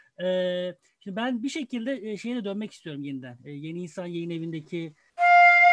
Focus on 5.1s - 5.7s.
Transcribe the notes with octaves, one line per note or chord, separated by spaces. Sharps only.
F5